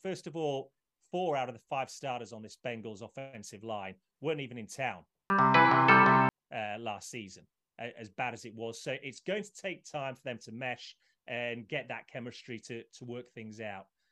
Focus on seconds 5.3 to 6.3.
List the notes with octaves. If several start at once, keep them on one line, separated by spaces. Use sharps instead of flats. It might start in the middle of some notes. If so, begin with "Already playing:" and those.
Already playing: G3
C3
E3 B4
C3
G3 A4
C3